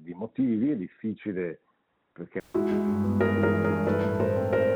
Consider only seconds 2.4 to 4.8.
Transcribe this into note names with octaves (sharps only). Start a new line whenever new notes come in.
G#3 E4 F#4
G#3
G2
B3
G#3 G#4 A#4
E3
G#4 A#4
E3
G#4 A#4
G2
A3 A4 B4
A2
A3 A#4 C5
C4
C4 A#4 C5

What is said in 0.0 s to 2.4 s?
di motivi, è difficile perché